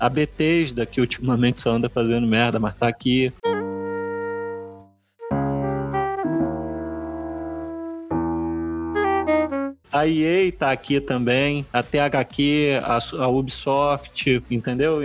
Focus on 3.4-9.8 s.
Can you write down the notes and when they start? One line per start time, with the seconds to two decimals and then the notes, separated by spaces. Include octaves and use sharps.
3.44 G2 A#4
3.54 G#4
3.61 A#4
5.21 A#4
5.31 C#2 C#3 G#4
5.62 G4
5.93 G4
6.16 G4
6.24 D#3 E4
6.33 E3
6.40 D#2 D#3
8.11 E2 E3
8.95 G#4
9.04 G4
9.27 D#4
9.51 C#4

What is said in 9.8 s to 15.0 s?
A EA tá aqui também. A THQ, a, a Ubisoft, entendeu?